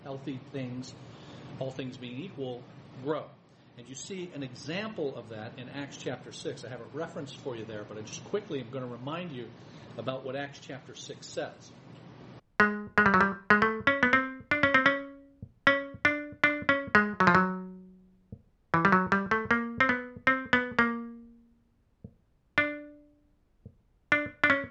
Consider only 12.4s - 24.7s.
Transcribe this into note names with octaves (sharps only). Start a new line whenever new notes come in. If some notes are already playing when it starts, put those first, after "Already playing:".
G#3
G#3
G3
F#3
G3
G#3
A3
C#4
B3
C4
D4
C#4
C4
C#4
C#4
D4
D4
C#4
G#3
F#3
F3
F#3
E3
G3
F#3
G3
A3
A#3
C4
B3
C4
B3
A#3
D4
D4
D4
C#4